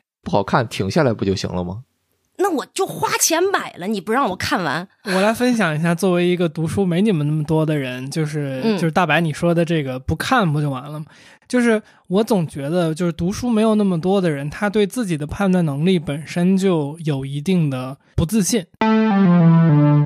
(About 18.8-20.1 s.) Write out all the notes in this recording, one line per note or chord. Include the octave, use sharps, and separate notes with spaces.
A3
G3
F3
E3
D3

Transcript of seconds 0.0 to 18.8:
不好看停下来不就行了吗？那我就花钱买了，你不让我看完。我来分享一下，作为一个读书没你们那么多的人，就是就是大白你说的这个不看不就完了吗？就是我总觉得，就是读书没有那么多的人，他对自己的判断能力本身就有一定的不自信。